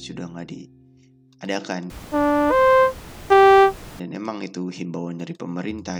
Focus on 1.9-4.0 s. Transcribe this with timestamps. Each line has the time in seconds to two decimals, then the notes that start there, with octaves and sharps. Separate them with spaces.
2.13 D4
2.52 C5
3.31 G4